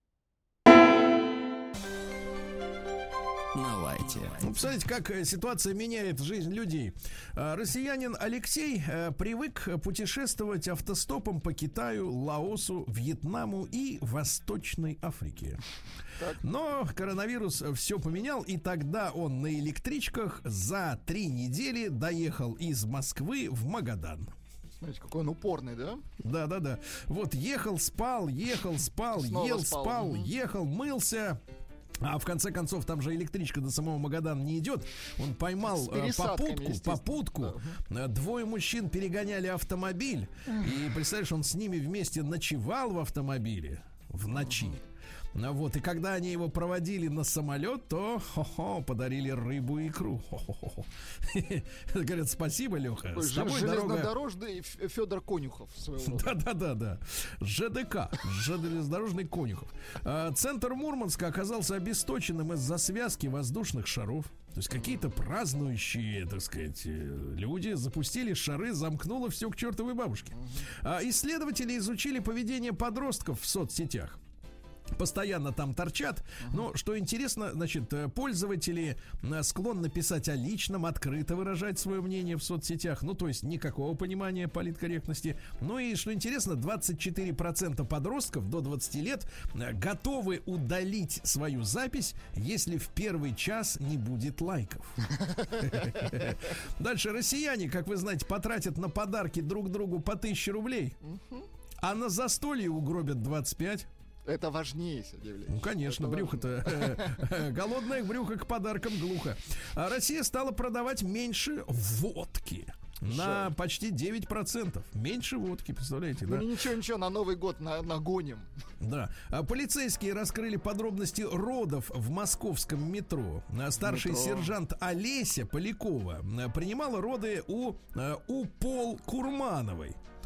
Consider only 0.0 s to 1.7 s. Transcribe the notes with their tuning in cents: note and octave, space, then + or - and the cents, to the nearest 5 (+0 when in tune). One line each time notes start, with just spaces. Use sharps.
C4 -40 E4 +25 A4 +5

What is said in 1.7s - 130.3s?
На лайте. Ну, Посмотрите, как э, ситуация меняет жизнь людей. А, Россиянин Алексей э, привык путешествовать автостопом по Китаю, Лаосу, Вьетнаму и Восточной Африке. Но коронавирус все поменял, и тогда он на электричках за три недели доехал из Москвы в Магадан. Смотрите, какой он упорный, да? Да, да, да. Вот ехал, спал, ехал, спал, Снова ел, спал. спал, Мгм. ехал, мылся. А в конце концов, там же электричка до самого Магадана не идет. Он поймал э, попутку, попутку. Э, Двое мужчин перегоняли автомобиль. И представляешь, он с ними вместе ночевал в автомобиле в ночи. Вот, и когда они его проводили на самолет, то хо-хо, подарили рыбу и икру. Хо-хо-хо. Говорят, спасибо, Леха. С тобой дорога... Железнодорожный Федор Конюхов. Да-да-да-да. ЖДК. Железнодорожный Конюхов. А, Центр Мурманска оказался обесточенным из-за связки воздушных шаров. То есть какие-то празднующие, так сказать, э, люди запустили шары, замкнуло все к чертовой бабушке. А Исследователи изучили поведение подростков в соцсетях постоянно там торчат. Но что интересно, значит, э, пользователи э, склонны писать о личном, открыто выражать свое мнение в соцсетях. Ну, то есть никакого понимания политкорректности. Ну и что интересно, 24% подростков до 20 лет э, готовы удалить свою запись, если в первый час не будет лайков. Дальше россияне, как вы знаете, потратят на подарки друг другу по 1000 рублей. А на застолье угробят 25. Это важнее, Сергей Ну, Валерьевич. конечно, Это брюхо-то э, э, голодное брюхо к подаркам глухо. А Россия стала продавать меньше водки. На почти 9%. Меньше водки, представляете, Ну да? ничего, ничего, на Новый год на- нагоним. Да. А Полицейские раскрыли подробности родов в московском метро. А Старший Метро. сержант Олеся Полякова а, принимала роды у, у Пол Курмановой